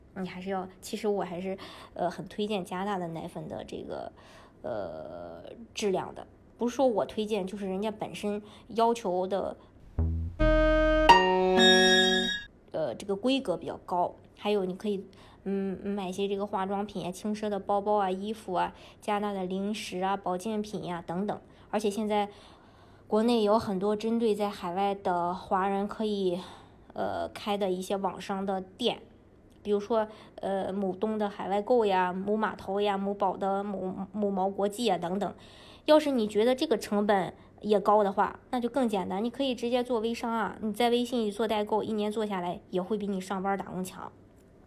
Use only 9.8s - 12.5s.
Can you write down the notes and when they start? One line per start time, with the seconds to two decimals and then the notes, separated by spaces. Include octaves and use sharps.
9.98 E2
10.40 E1 D#4
11.09 F#3 A#5
11.57 A#3 G#6 A#6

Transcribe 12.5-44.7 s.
呃这个规格比较高。还有你可以嗯买一些这个化妆品啊、轻奢的包包啊、衣服啊、加拿大的零食啊、保健品呀等等。而且现在国内有很多针对在海外的华人可以呃开的一些网商的店。比如说，呃，某东的海外购呀，某码头呀，某宝的某某毛国际呀等等。要是你觉得这个成本也高的话，那就更简单，你可以直接做微商啊。你在微信里做代购，一年做下来也会比你上班打工强。